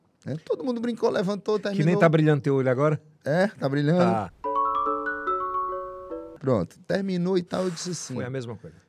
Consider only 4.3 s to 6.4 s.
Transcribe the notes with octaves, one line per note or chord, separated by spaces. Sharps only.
D4 A4 C#5 B5
C#6
E6
D6
D4 A4 C#5 E6
F#6
F#4 C#5 E6
C#6
C#6
F#4 C#5
E4 B4 D5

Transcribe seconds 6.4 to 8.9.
pronto. Terminou e tal, eu disse assim, Foi a mesma coisa.